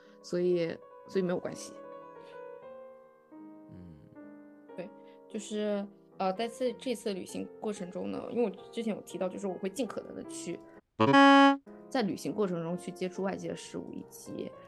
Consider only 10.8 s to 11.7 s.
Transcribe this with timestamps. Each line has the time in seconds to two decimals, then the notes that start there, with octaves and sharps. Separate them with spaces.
11.00 A2
11.06 C#3
11.13 C#4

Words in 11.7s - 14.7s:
在旅行过程中去接触外界事物，以及